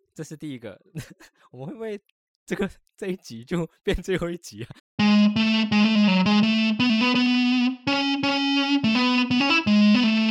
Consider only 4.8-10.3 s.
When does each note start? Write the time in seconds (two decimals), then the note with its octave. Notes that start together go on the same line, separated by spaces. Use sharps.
4.99 G#3
5.36 A3
5.72 G#3
5.84 A3
5.95 G#3
6.08 F#3
6.26 G#3
6.43 A3
6.80 B3
6.90 A3
7.01 B3
7.15 B3
7.87 C#4
8.23 C#4
8.84 A3
8.95 B3
9.31 B3
9.40 C#4
9.50 E4
9.67 G#3
9.94 B3
10.04 A3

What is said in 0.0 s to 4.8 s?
这是第一个，我们会不会这个这一集就 变最后一集啊？